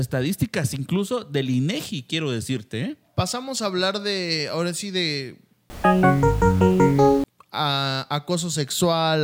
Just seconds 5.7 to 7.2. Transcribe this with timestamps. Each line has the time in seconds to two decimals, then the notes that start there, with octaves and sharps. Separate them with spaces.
5.84 F#3 D#5 G#5
6.03 C#3 C#5 F#5
6.23 G#1 A#4
6.42 F#2 A#4
6.61 F#3 A#4
6.80 C#3 A#4
6.99 C#4 G#4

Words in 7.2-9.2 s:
a- acoso sexual,